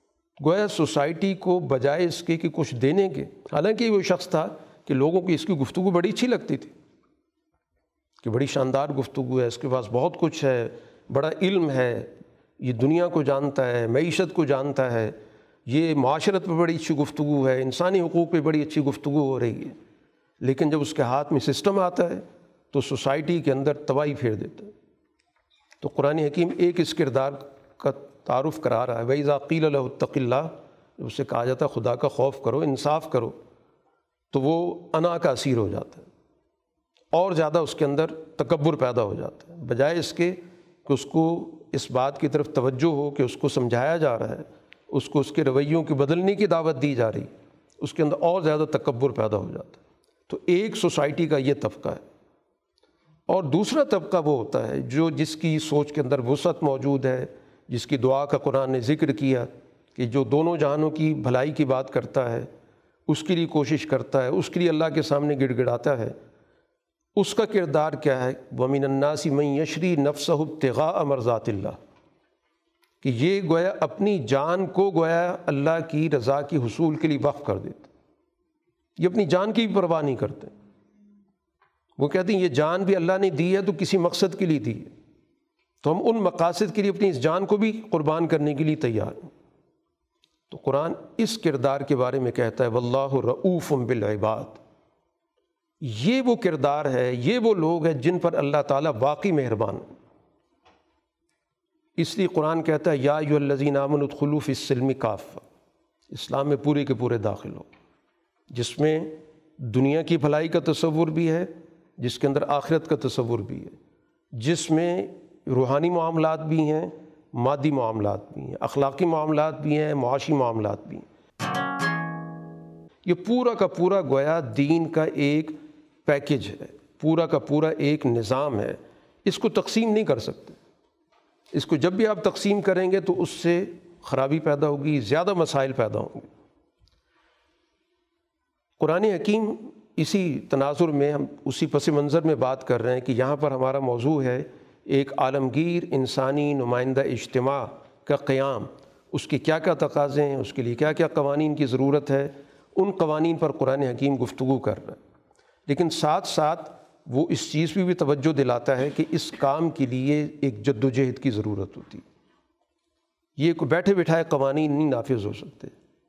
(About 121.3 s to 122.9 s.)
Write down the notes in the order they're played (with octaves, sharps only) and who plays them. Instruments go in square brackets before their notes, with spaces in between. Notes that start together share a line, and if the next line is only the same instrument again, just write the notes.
[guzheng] B2 D3 F#3 A#3 C4
C#4
E2 E3 G#4 C#5 D#5 C6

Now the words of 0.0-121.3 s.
گویا سوسائٹی کو بجائے اس کے کہ کچھ دینے کے، حالانکہ وہ شخص تھا کہ لوگوں کی اس کی گفتگو بڑی اچھی لگتی تھی، کہ بڑی شاندار گفتگو ہے، اس کے پاس بہت کچھ ہے، بڑا علم ہے، یہ دنیا کو جانتا ہے، معیشت کو جانتا ہے۔ یہ معاشرت پہ بڑی اچھی گفتگو ہے، انسانی حقوق پہ بڑی اچھی گفتگو ہو رہی ہے۔ لیکن جب اس کے ہاتھ میں سسٹم آتا ہے تو سوسائٹی کے اندر تباہی پھیر دیتا ہے۔ تو قرآن حکیم ایک اس کردار کا تعارف کرا رہا ہے۔ بھائی ذاقیل التق اللہ اس سے کہا جاتا ہے خدا کا خوف کرو، انصاف کرو، تو وہ انا کا اسیر ہو جاتا ہے۔ اور زیادہ اس کے اندر تکبر پیدا ہو جاتا ہے۔ بجائے اس کے کہ اس کو اس بات کی طرف توجہ ہو کہ اس کو سمجھایا جا رہا ہے، اس کو اس کے رویوں کی بدلنے کی دعوت دی جا رہی، اس کے اندر اور زیادہ تکبر پیدا ہو جاتا ہے۔ تو ایک سوسائٹی کا یہ طبقہ ہے۔ اور دوسرا طبقہ وہ ہوتا ہے جو جس کی سوچ کے اندر وسعت موجود ہے، جس کی دعا کا قرآن نے ذکر کیا کہ جو دونوں جہانوں کی بھلائی کی بات کرتا ہے، اس کے لیے کوشش کرتا ہے، اس کے لیے اللہ کے سامنے گڑ گڑاتا ہے۔ اس کا کردار کیا ہے؟ ومین الناسی میں یشری نفس تغا امرضات اللہ۔ کہ یہ گویا اپنی جان کو گویا اللہ کی رضا کی حصول کے لیے وقف کر دیتے یہ اپنی جان کی بھی پرواہ نہیں کرتے۔ وہ کہتے ہیں، یہ جان بھی اللہ نے دی ہے تو کسی مقصد کے لیے دی ہے۔ تو ہم ان مقاصد کے لیے اپنی اس جان کو بھی قربان کرنے کے لیے تیار ہیں۔ تو قرآن اس کردار کے بارے میں کہتا ہے واللہ رعوف بالعباد۔ یہ وہ کردار ہے، یہ وہ لوگ ہیں جن پر اللہ تعالیٰ واقعی مہربان اس لیے قرآن کہتا ہے، یا یو الزین امن الخلوف اسلم کاف اسلام میں پورے کے پورے داخل ہو۔ جس میں دنیا کی بھلائی کا تصور بھی ہے، جس کے اندر آخرت کا تصور بھی ہے۔ جس میں روحانی معاملات بھی ہیں، مادی معاملات بھی ہیں، اخلاقی معاملات بھی ہیں، معاشی معاملات بھی ہیں۔